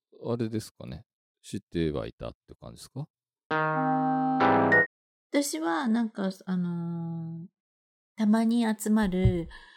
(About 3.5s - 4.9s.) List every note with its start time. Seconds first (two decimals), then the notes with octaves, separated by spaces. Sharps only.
3.51 D#3
3.76 C4
4.40 G#2 E3 G3
4.72 B4 A#6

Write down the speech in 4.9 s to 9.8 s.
私は、なんか、あのーたまに集まる、